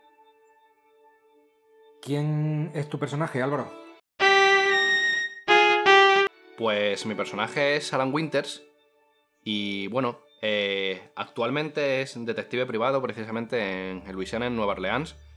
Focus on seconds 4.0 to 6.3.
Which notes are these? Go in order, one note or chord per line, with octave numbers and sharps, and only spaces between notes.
G4 B6
A#6
F4 G#4
G4